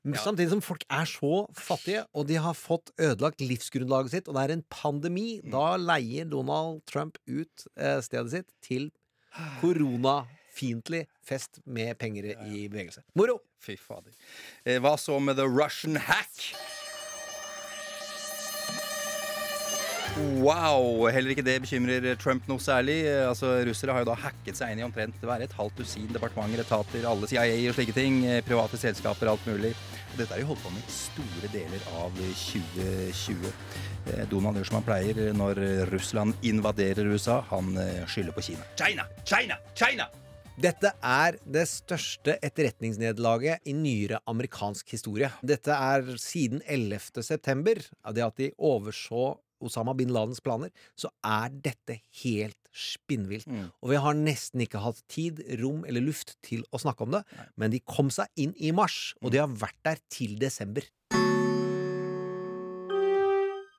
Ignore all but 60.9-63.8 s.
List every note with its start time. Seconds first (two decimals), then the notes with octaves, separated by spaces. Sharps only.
61.11 D3 F#3 A3 B3 A4
62.90 G4 D#6 G6 G7